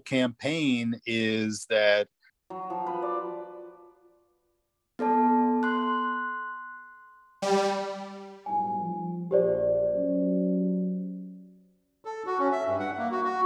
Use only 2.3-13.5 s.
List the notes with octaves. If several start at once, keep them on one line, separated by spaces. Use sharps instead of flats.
F#3
F3
B4
D5
B3 A4 D5 A5
C6 F#6
G3
B1 A2 G3 G#5
F3
A#1 G4 C5 D5
F#3 C#4
A4
F#4
C#4
E5
G2
F#5
A#3
F#4
F#4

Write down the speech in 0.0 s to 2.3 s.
campaign is that,